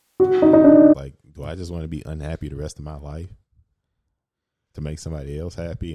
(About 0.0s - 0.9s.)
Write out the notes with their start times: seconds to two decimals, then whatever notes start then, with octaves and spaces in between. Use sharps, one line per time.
0.20 F#4
0.42 D#4
0.53 D#4
0.64 D4